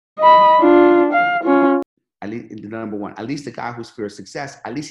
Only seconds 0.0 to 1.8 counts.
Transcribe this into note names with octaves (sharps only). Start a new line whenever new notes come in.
D#5 B5
D4 F4
F5
C#4 F4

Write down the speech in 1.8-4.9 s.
at least the number one at least the guy who's fear of success at least